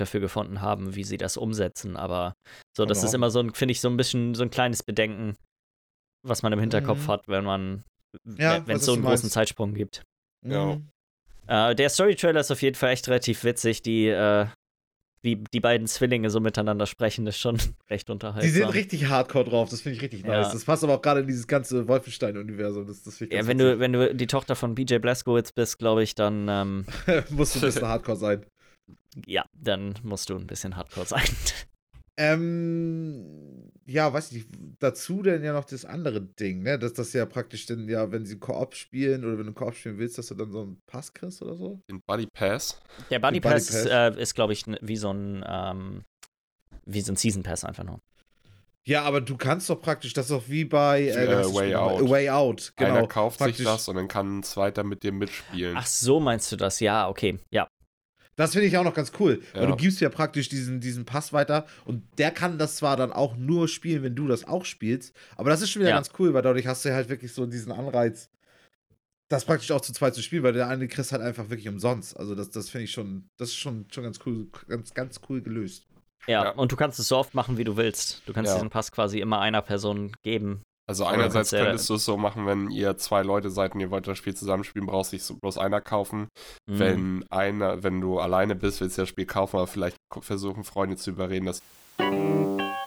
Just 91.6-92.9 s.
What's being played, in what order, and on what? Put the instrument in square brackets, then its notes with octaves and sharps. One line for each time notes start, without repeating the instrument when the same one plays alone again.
[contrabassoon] G2 [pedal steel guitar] F#4 C#5 B5
[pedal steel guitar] D#3 G3
C#5 G5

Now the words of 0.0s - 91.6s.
dafür gefunden haben, wie sie das umsetzen. Aber so, das ist immer so ein, finde ich, so ein bisschen so ein kleines Bedenken, was man im Hinterkopf mhm. hat, wenn man, ja, wenn es so einen großen Zeitsprung gibt. Ja. Mhm. Äh, der Story-Trailer ist auf jeden Fall echt relativ witzig. Die, äh, wie die beiden Zwillinge so miteinander sprechen, ist schon recht unterhaltsam. Die sind richtig hardcore drauf, das finde ich richtig nice. Das passt aber auch gerade in dieses ganze Wolfenstein-Universum. Das, das ja, wenn du, wenn du die Tochter von BJ Blazkowicz bist, glaube ich, dann ähm, musst du ein bisschen hardcore sein. Ja, dann musst du ein bisschen hardcore sein. Ähm, ja, weiß ich, dazu denn ja noch das andere Ding, ne? Dass das ja praktisch dann ja, wenn sie Koop spielen oder wenn du Koop spielen willst, dass du dann so einen Pass kriegst oder so. Den Buddy Pass. Der Buddy, Pass, Pass. Äh, ist, glaube ich, wie so ein, ähm, wie so ein Season Pass einfach nur. Ja, aber du kannst doch praktisch, das ist doch wie bei äh, äh, Way Out. Way Out, genau. Einer kauft praktisch. sich das und dann kann ein zweiter mit dir mitspielen. Ach so, meinst du das? Ja, okay, ja. Das finde ich auch noch ganz cool, ja. weil du gibst ja praktisch diesen, diesen Pass weiter und der kann das zwar dann auch nur spielen, wenn du das auch spielst, aber das ist schon wieder ja. ganz cool, weil dadurch hast du halt wirklich so diesen Anreiz, das praktisch auch zu zweit zu spielen, weil der eine kriegst halt einfach wirklich umsonst. Also das, das finde ich schon, das ist schon, schon ganz cool, ganz, ganz cool gelöst. Ja, ja, und du kannst es so oft machen, wie du willst. Du kannst diesen Pass quasi immer einer Person geben, also einerseits könntest du es so machen, wenn ihr zwei Leute seid und ihr wollt das Spiel zusammenspielen, brauchst du so bloß einer kaufen. Mhm. Wenn einer, wenn du alleine bist, willst du das Spiel kaufen, aber vielleicht versuchen Freunde zu überreden, dass